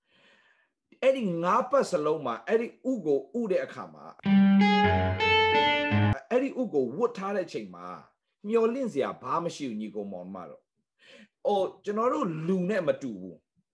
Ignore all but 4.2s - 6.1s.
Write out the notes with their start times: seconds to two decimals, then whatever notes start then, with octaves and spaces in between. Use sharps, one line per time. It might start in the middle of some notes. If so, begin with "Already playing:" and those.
4.26 G3
4.61 G#4
4.84 F#2
5.20 A4
5.55 D4
5.91 G#2